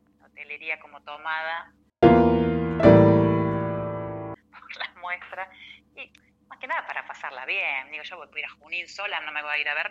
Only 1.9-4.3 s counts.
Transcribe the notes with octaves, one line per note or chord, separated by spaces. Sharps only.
E2 E3 A#3 F4 F5
E5
A2 E3 G3 A#3 D5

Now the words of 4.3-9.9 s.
por la muestra. Y más que nada para pasarla bien. Digo, yo voy a ir a Junín sola, no me voy a ir a ver